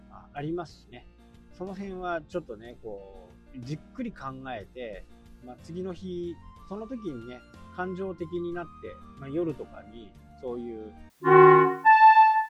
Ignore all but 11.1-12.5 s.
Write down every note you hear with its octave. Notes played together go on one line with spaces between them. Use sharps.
D#3 C#4 F4 F#4
A5